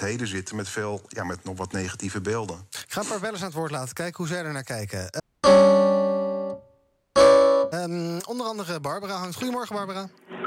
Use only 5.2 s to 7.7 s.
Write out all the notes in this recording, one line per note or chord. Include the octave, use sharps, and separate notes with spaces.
G3 C#4 D4
C#4 E4 B4 D5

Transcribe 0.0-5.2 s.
heden zitten met veel, ja, met nog wat negatieve beelden. Ik ga een paar bellers aan het woord laten kijken hoe zij er naar kijken.